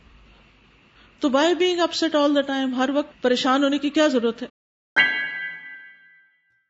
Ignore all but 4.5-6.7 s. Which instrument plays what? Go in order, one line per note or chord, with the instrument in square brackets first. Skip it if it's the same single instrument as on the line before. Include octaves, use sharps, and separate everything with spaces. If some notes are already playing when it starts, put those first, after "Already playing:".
[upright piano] G6 G#6 B6 C#7 F7 G7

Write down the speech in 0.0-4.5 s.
تو by being upset all the time ہر وقت پریشان ہونے کی کیا ضرورت ہے؟